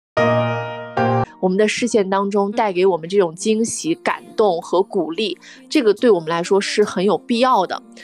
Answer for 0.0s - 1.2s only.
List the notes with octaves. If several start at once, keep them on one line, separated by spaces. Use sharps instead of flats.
A#2 A#3 A#4 D#5
A#2 A#3 G4 C5